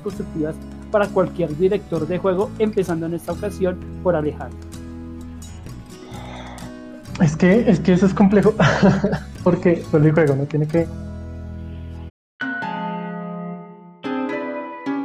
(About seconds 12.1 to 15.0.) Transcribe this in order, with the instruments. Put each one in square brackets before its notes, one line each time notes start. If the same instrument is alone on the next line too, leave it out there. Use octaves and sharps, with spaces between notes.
[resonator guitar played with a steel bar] A#3 C4 [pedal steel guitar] F#6
[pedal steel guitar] F3 G#3 [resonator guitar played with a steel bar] G#5 A5
[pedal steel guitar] C4 [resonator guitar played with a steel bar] D4 G#4
[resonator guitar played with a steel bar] E4 D5 [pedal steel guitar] B4
[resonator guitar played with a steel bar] C#4 G4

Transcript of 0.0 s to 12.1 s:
constructivas para cualquier director de juego, empezando en esta ocasión por Alejandro. Es que, es que eso es complejo, porque el juego no tiene que...